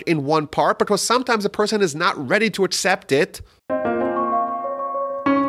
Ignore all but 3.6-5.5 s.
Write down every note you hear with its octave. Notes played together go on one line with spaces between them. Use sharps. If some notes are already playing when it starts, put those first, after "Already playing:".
C4 D#5
A#3 F4
C4 G#5
C#6
F5
C#6
C#5
C#6
C#5
C#5
C#4 C#6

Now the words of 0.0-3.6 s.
in one part, because sometimes a person is not ready to accept it